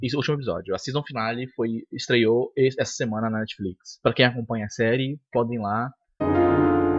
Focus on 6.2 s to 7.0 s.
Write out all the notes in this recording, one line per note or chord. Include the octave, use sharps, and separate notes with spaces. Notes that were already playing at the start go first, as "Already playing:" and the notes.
Already playing: F#2 D3 G#3 B3 D#4 D#5
F4 F5
D3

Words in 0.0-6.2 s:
Isso, o último episódio. A season finale foi estreou essa semana na Netflix. Para quem acompanha a série, podem ir lá.